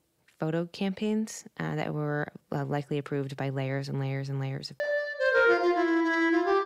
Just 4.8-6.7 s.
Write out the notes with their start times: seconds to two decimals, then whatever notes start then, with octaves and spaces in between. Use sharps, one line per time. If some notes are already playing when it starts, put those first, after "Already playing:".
Already playing: D5
5.19 C5
5.33 A#4
5.47 F4
5.61 F4
5.75 E4
6.04 E4
6.31 F4
6.45 G4